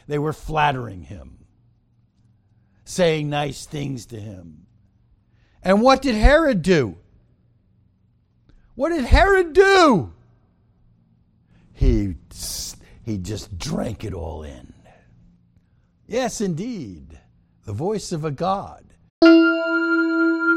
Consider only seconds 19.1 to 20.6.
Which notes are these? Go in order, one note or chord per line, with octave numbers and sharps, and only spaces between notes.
E4 F6